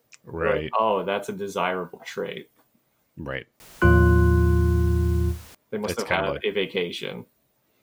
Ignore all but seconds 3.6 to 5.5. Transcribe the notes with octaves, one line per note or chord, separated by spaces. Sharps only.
D#2 A2 F3 F4 C6 F#6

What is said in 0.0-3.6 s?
they're like, Right. oh, that's a desirable trait. Right.